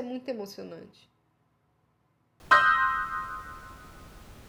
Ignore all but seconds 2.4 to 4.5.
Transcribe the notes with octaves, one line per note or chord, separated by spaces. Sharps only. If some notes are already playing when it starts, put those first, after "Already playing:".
C6 D#6 E6 F#6 G6 A#6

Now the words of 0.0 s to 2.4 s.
é muito emocionante.